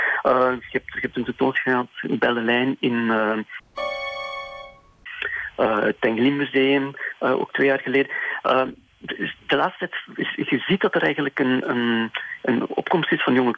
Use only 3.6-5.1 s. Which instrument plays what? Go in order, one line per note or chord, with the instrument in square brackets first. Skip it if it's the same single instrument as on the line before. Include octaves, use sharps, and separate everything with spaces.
[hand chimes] C#5 F5 G5 [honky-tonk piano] D5 [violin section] C#6